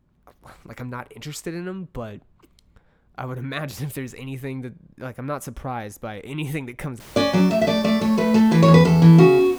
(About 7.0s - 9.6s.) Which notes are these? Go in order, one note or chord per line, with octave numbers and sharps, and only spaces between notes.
C#4 D5
F#3 D5
A3 E5
E5
A3 D5
A3 D5
A3 C#5
A3 B4
A3 A4
E3 B4
C#5
E2
B4
E2 A4
E3
C#3 F#4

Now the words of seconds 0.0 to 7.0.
like I'm not interested in them. But I would imagine if there's anything that, like, I'm not surprised by anything that comes